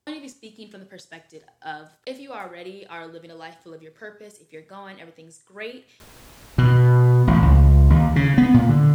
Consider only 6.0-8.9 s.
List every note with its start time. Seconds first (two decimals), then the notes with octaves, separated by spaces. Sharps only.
6.58 B2
7.27 A1
7.42 C#2
7.90 D#2
8.16 C#3
8.38 B3
8.54 A#2
8.69 D3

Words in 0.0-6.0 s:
I'm going to be speaking from the perspective of if you already are living a life full of your purpose, if you're going, everything's great.